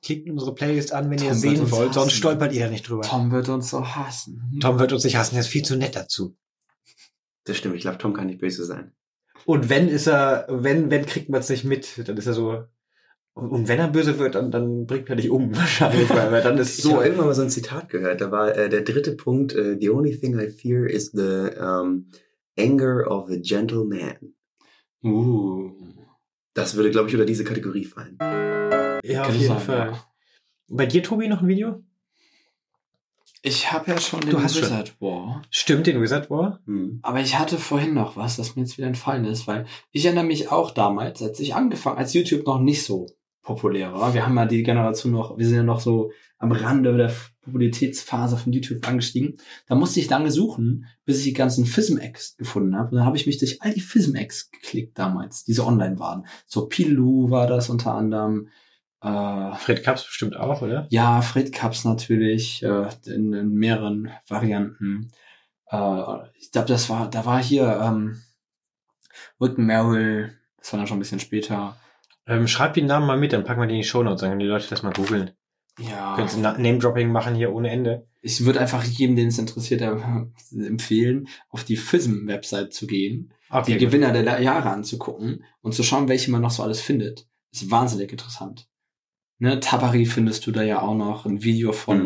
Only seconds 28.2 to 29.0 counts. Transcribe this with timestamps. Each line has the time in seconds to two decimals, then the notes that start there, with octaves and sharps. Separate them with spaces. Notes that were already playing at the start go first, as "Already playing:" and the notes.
Already playing: D#3 E5
28.31 G#3
28.52 G#3
28.71 C#4 E5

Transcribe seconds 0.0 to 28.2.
Klickt unsere Playlist an, wenn ihr Tom es wird sehen wollt, sonst hassen. stolpert ihr da nicht drüber. Tom wird uns so hassen. Tom wird uns nicht hassen, er ist viel zu nett dazu. Das stimmt, ich glaube, Tom kann nicht böse sein. Und wenn ist er, wenn, wenn kriegt man es nicht mit, dann ist er so. Und und wenn er böse wird, dann, dann bringt er dich um wahrscheinlich, weil, weil dann ist Ich so. habe irgendwann mal so ein Zitat gehört. Da war äh, der dritte Punkt: äh, The only thing I fear is the um, anger of a gentle man. Uh. Das würde, glaube ich, unter diese Kategorie fallen.